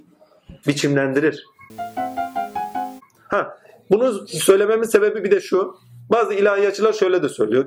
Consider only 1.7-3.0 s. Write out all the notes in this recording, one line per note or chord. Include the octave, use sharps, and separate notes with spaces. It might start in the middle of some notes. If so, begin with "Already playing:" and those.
Already playing: A2
F5
C4 E5 F#5
F5 G5
G#3 F5 G5
F#5 G#5
C4 F#5 G#5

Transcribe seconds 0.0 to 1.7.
Biçimlendirir.